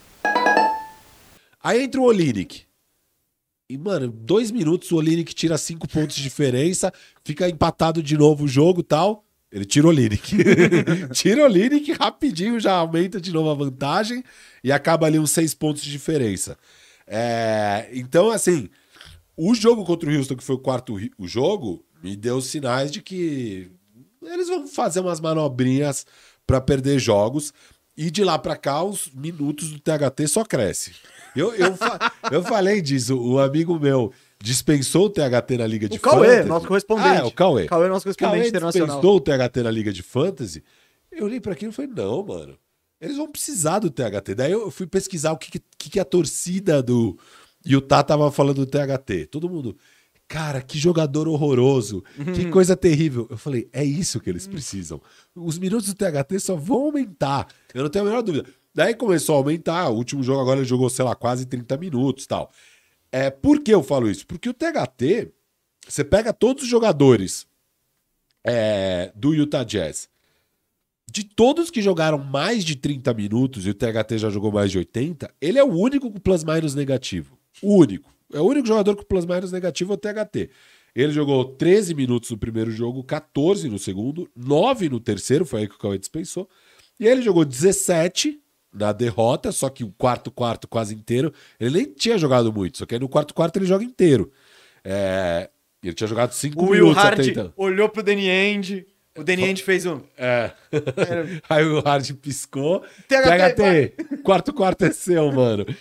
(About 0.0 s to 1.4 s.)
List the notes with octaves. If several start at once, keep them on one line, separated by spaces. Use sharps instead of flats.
G#5
B4
G#5
A5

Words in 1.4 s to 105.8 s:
Aí entra o Olinick. E, mano, dois minutos o Olinick tira cinco pontos de diferença, fica empatado de novo o jogo tal. Ele tira o Olinick. tira o Olinick, rapidinho já aumenta de novo a vantagem e acaba ali uns seis pontos de diferença. É, então, assim, o jogo contra o Houston, que foi o quarto o jogo, me deu sinais de que eles vão fazer umas manobrinhas pra perder jogos. E de lá pra cá, os minutos do THT só cresce. Eu, eu, fa- eu falei disso, o amigo meu dispensou o THT na Liga de O Cauê, Fantasy. nosso correspondente. Ah, é, o Cauê. Cauê nosso correspondente Cauê internacional. dispensou o THT na Liga de Fantasy. Eu olhei pra aquilo e falei, não, mano. Eles vão precisar do THT. Daí eu fui pesquisar o que, que, que a torcida do Utah tava falando do THT. Todo mundo, cara, que jogador horroroso, Uhum. que coisa terrível. Eu falei, é isso que eles precisam. Os minutos do THT só vão aumentar. Eu não tenho a menor dúvida. Daí começou a aumentar. O último jogo agora ele jogou, sei lá, quase 30 minutos tal. É, por que eu falo isso? Porque o THT, você pega todos os jogadores é, do Utah Jazz. De todos que jogaram mais de 30 minutos, e o THT já jogou mais de 80, ele é o único com plus minus negativo. O único. É o único jogador com plus minus negativo é o THT. Ele jogou 13 minutos no primeiro jogo, 14 no segundo, 9 no terceiro, foi aí que o Cauê dispensou. E ele jogou 17 na derrota, só que o quarto quarto quase inteiro. Ele nem tinha jogado muito, só que aí no quarto quarto ele joga inteiro. É, ele tinha jogado 5 O Will minutos Hard até então. olhou pro Danny End. O Danny End fez um. É. Aí o Hard piscou. THT, THT, quarto quarto é seu, mano.